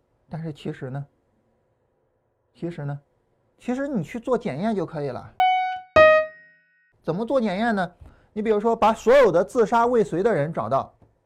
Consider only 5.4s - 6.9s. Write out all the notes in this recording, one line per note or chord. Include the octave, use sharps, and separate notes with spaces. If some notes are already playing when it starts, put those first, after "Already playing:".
Already playing: F#5
D#5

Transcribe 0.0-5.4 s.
但是其实呢？其实呢？其实你去做检验就可以了。